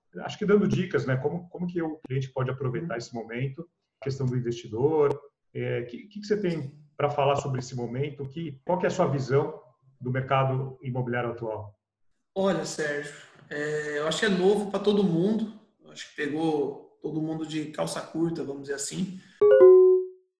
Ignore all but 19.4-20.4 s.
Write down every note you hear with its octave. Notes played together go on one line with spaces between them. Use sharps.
G#4
C5
F#4